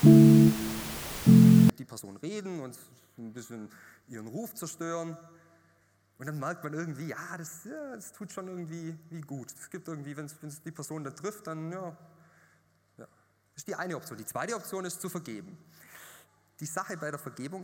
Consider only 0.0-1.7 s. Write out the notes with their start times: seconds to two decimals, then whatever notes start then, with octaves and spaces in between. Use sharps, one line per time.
0.03 D3 A3 E4
1.26 C3 F3 A3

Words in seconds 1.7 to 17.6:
die Person reden und ein bisschen ihren Ruf zerstören. Und dann merkt man irgendwie, ja, das, ja, das tut schon irgendwie wie gut. Es gibt irgendwie, wenn es die Person da trifft, dann ja, ja. Das ist die eine Option. Die zweite Option ist zu vergeben. Die Sache bei der Vergebung